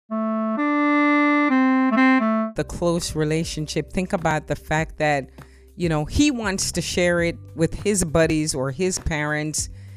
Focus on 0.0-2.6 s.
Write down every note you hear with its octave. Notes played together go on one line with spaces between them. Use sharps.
A3
D4
C4
A3
C4
A3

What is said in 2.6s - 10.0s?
the close relationship. Think about the fact that, you know, he wants to share it with his buddies or his parents